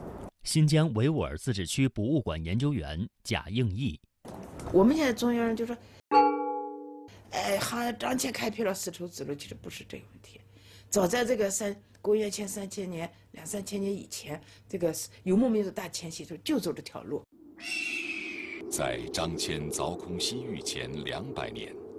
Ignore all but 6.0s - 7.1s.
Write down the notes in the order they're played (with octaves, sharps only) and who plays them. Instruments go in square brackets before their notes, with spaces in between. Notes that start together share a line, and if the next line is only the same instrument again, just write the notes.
[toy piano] D4 G#4 A#4 B4 G#5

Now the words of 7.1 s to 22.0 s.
哎，好张骞开辟了丝绸之路，其实不是这个问题。早在这个三公元前三千年、两三千年以前，这个游牧民族大迁徙时候就走这条路。在张骞凿空西域前两百年。